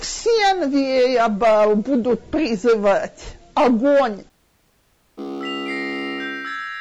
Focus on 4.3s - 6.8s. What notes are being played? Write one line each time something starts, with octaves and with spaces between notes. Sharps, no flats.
C#2
E6 B6 F7
A#6 C7 D7
E6 G6
E6 G#6 A6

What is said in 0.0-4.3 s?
все Анвея будут призывать огонь